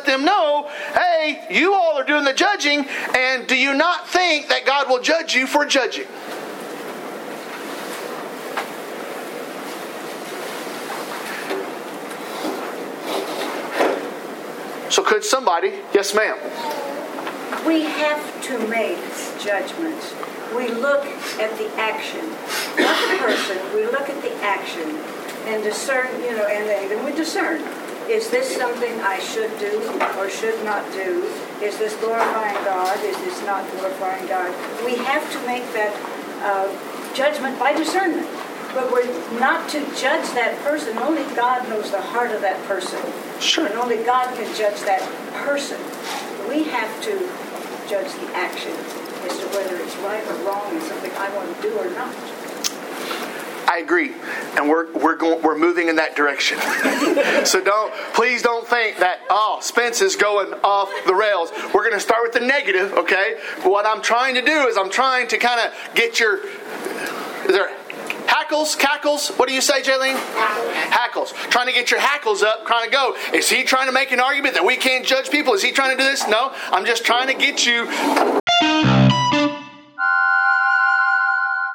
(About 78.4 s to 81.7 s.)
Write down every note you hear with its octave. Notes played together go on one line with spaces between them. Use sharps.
F5
D#4
C2
B5
D4
G5 C6 F6 F#6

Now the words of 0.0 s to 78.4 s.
them know hey, you all are doing the judging, and do you not think that God will judge you for judging? So could somebody, yes, ma'am? We have to make judgments. We look at the action, not the person. We look at the action and discern, you know, and then we discern. Is this something I should do or should not do? Is this glorifying God? Is this not glorifying God? We have to make that uh, judgment by discernment. But we're not to judge that person. Only God knows the heart of that person. Sure. And only God can judge that person. We have to judge the action as to whether it's right or wrong and something I want to do or not. I agree, and we're we're going we're moving in that direction. so don't please don't think that oh Spence is going off the rails. We're going to start with the negative, okay? What I'm trying to do is I'm trying to kind of get your is there hackles, cackles. What do you say, Jaylene? Hackles. Trying to get your hackles up, trying to go. Is he trying to make an argument that we can't judge people? Is he trying to do this? No, I'm just trying to get you